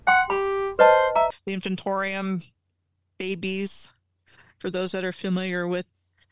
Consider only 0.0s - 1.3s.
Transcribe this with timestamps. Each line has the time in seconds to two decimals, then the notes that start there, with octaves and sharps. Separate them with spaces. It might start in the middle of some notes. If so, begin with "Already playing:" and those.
0.07 F#5 G5 C6
0.30 G4 B5
0.79 B4 C5 D#5 A5
1.16 E5 A#5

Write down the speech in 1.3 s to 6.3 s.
inventorium babies for those that are familiar with